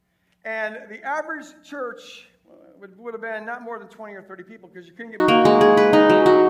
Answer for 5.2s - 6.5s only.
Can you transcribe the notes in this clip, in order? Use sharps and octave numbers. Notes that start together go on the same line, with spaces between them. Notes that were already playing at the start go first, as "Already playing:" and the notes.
Already playing: F#3 D#4 F#4
A#3
G#3
G#4
B4
D#4
F#3
F#4